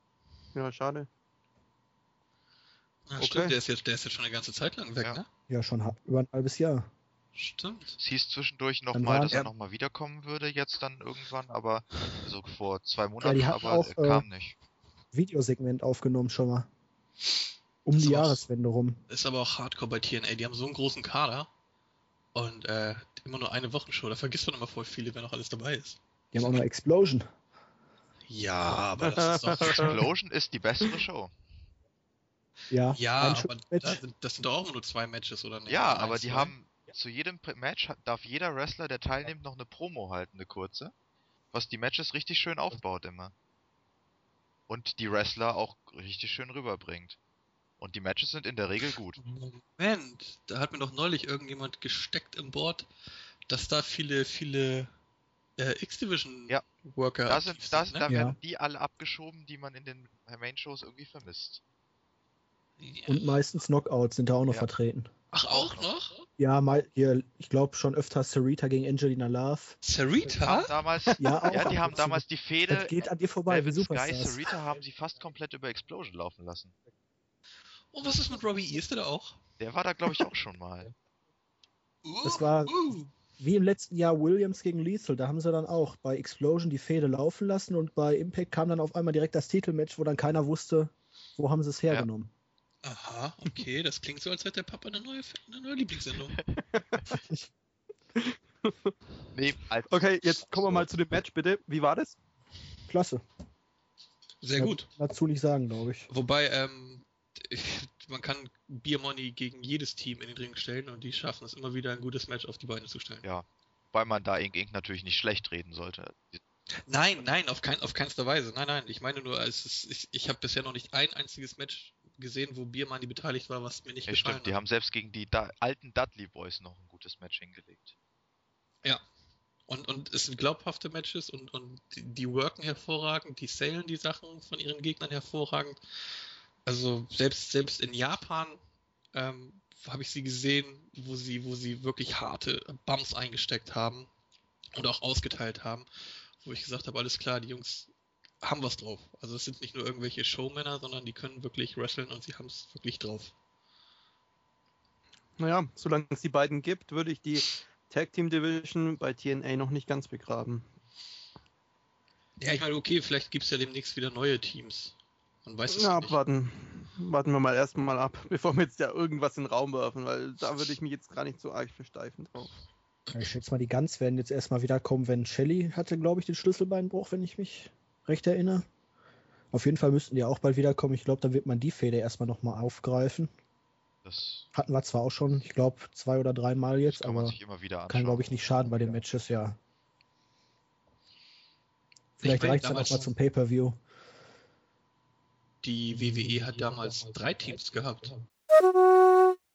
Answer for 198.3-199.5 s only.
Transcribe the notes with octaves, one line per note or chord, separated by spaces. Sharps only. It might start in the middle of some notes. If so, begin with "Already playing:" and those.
D#5
F#4
F#4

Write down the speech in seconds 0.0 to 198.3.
Ja, schade. Ja, Okay. Stimmt, der ist, jetzt, der ist jetzt schon eine ganze Zeit lang weg, Ja. ne? Ja, schon über ein halbes Jahr. Stimmt. Es hieß zwischendurch nochmal, dass er Ja. nochmal wiederkommen würde, jetzt dann irgendwann, aber so vor zwei Ja, Monaten, die hatten aber auch, er äh, kam nicht. Videosegment aufgenommen schon mal. Um Das die ist auch- Jahreswende rum. Ist aber auch hardcore bei TNA. Die haben so einen großen Kader. Und äh, immer nur eine Wochenshow. Da vergisst man immer voll viele, wer noch alles dabei ist. Die haben auch noch Explosion. Ja, aber das ist doch. Explosion ist die bessere Show. Ja, ja, aber da sind, das sind doch auch immer nur zwei Matches, oder nicht? Ja, aber die zwei? haben zu jedem Match darf jeder Wrestler, der teilnimmt, noch eine Promo halten, eine kurze, was die Matches richtig schön aufbaut immer. Und die Wrestler auch richtig schön rüberbringt. Und die Matches sind in der Regel gut. Moment, da hat mir doch neulich irgendjemand gesteckt im Board, dass da viele, viele äh, X-Division Ja. Worker Da aktiv sind, da, ne? da Ja. werden die alle abgeschoben, die man in den Main-Shows irgendwie vermisst. Ja. Und meistens Knockouts sind da auch noch Ja. vertreten. Ach, auch noch? Ja, mal hier, ich glaube schon öfter Sarita gegen Angelina Love. Sarita? Damals, Ja, auch ja, die haben damals die Fehde. Das geht an dir vorbei, wie Velvet Sky. Sarita haben sie fast komplett über Explosion laufen lassen. Und was ist mit Robbie E? Ist der da auch? Der war da, glaube ich, auch schon mal. Uh, Das war- Uh. Wie im letzten Jahr Williams gegen Lethal, da haben sie dann auch bei Explosion die Fehde laufen lassen und bei Impact kam dann auf einmal direkt das Titelmatch, wo dann keiner wusste, wo haben sie es hergenommen. Aha, okay, das klingt so, als hätte der Papa eine neue, eine neue Lieblingssendung. Nee, als, Okay, jetzt kommen wir mal zu dem Match, bitte. Wie war das? Klasse. Sehr gut. Dazu nicht sagen, glaube ich. Wobei, ähm, man kann Beer Money gegen jedes Team in den Ring stellen und die schaffen es immer wieder ein gutes Match auf die Beine zu stellen. ja, weil man da Ink Ink natürlich nicht schlecht reden sollte. Nein, nein, auf, kein, auf keinster Weise. Nein, nein, ich meine nur, ist, ich, ich habe bisher noch nicht ein einziges Match gesehen, wo Beer Money beteiligt war, was mir nicht Ja, gefallen stimmt, die hat. haben selbst gegen die da alten Dudley Boys noch ein gutes Match hingelegt. Und, und es sind glaubhafte Matches und, und die, die worken hervorragend, die salen die Sachen von ihren Gegnern hervorragend. Also selbst, selbst in Japan ähm, habe ich sie gesehen, wo sie, wo sie wirklich harte Bumps eingesteckt haben und auch ausgeteilt haben, wo ich gesagt habe, alles klar, die Jungs haben was drauf. Also es sind nicht nur irgendwelche Showmänner, sondern die können wirklich wresteln und sie haben es wirklich drauf. Naja, solange es die beiden gibt, würde ich die Tag Team Division bei TNA noch nicht ganz begraben. Ja, ich meine, okay, vielleicht gibt es ja demnächst wieder neue Teams. Man weiß es Na, ja nicht. abwarten. Warten wir mal erstmal ab, bevor wir jetzt ja irgendwas in den Raum werfen, weil da würde ich mich jetzt gar nicht so arg versteifen drauf. Ich schätze mal, die Guns werden jetzt erstmal wieder kommen, wenn Shelly hatte, glaube ich, den Schlüsselbeinbruch, wenn ich mich recht erinnere. Auf jeden Fall müssten die auch bald wiederkommen. Ich glaube, dann wird man die Fehde erstmal nochmal aufgreifen. Das Hatten wir zwar auch schon, ich glaube, zwei oder dreimal jetzt, kann man aber sich immer wieder anschauen. kann, glaube ich, nicht schaden bei den Matches, ja. Vielleicht reicht es dann auch mal zum Pay-Per-View. Die WWE hat damals drei Teams gehabt